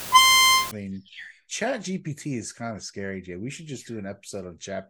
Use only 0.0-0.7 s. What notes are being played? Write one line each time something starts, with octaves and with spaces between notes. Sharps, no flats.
C6